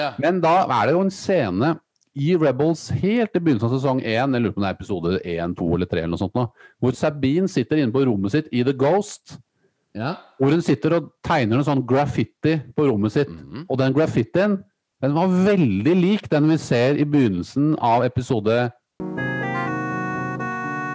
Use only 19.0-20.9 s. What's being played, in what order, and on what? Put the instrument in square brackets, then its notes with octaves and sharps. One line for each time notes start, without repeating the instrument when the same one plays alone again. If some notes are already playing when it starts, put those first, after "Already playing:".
Already playing: [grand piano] D#3 F#3 A#3
[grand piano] C3 [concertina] G#4
[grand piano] A#3 [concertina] G4
[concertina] F4
[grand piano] D#3 [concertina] F#4
[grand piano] F#3
C3
[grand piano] A#3 [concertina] F#4
[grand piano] D3